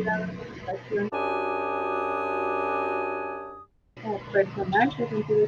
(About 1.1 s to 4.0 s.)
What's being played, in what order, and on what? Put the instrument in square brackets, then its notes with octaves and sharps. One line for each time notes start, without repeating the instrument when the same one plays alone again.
[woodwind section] F#2 D4 F#4 G4 G#5 D#6